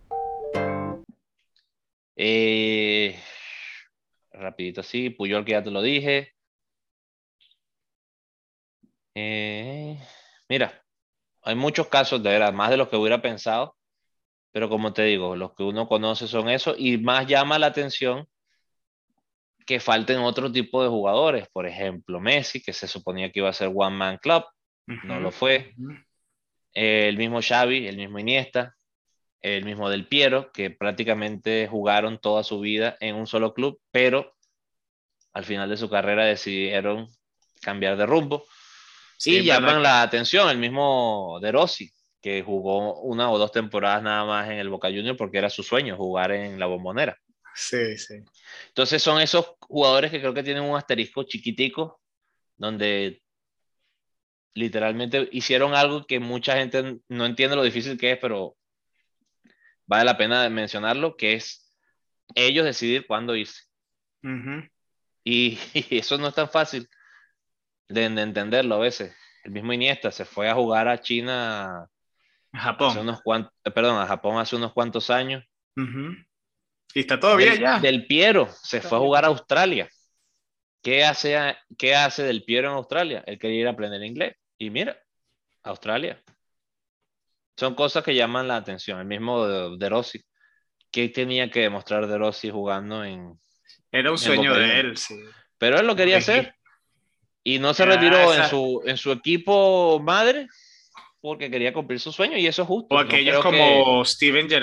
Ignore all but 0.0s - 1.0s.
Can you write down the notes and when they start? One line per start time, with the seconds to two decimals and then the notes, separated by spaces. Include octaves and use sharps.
0.11 A#4 F#5 G5
0.40 A4 D5
0.55 G2 D3 C5
0.68 C#7
0.85 E4